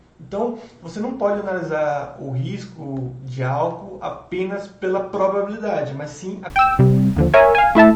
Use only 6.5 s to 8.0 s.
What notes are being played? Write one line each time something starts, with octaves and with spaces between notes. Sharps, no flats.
G5 E6
C3 G3
D#2 D3 F3
A#4 C#5 E5 G#5
F5 G#5
A3 E4 E5 A5